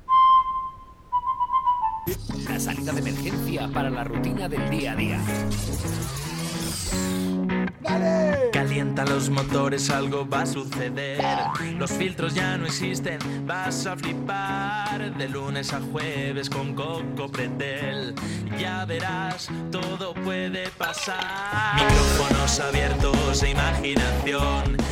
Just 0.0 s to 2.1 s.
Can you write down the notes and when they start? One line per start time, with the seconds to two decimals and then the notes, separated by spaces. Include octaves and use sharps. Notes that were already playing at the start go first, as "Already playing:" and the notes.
0.09 C6
1.12 B5
1.26 C6
1.39 B5
1.52 C6
1.65 B5
1.82 A5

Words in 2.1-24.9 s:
La salida de emergencia para la rutina del día a día. ¡Dale! Calienta los motores, algo va a suceder. Los filtros ya no existen, vas a flipar. De lunes a jueves con Coco Pretel. Ya verás, todo puede pasar. Micrófonos abiertos e imaginación.